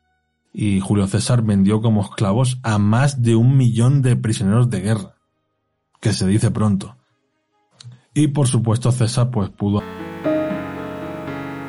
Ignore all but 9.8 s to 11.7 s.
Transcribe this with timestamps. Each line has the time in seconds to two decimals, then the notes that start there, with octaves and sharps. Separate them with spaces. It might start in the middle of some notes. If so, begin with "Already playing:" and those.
Already playing: F#2 A3
9.99 E3
10.24 C#3 D#4
10.50 F#2
10.77 A3
11.02 E3
11.27 C#3